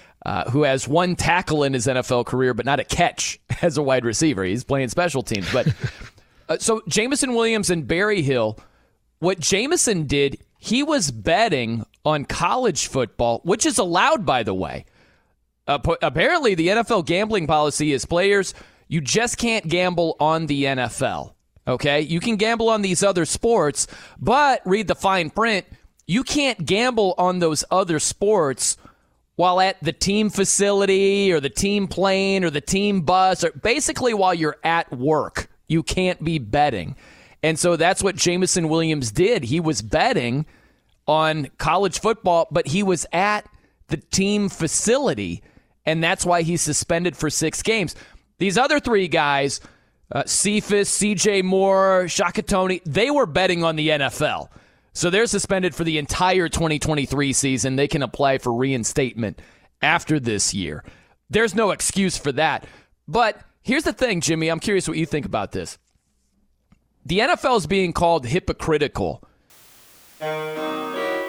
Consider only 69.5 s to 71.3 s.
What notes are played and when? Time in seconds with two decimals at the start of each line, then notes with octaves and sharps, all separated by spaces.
70.21 D#3
70.55 D#3 F#3 A#3 C4 D#4
70.94 E4 F#4 G4 A#4 C#5 D#5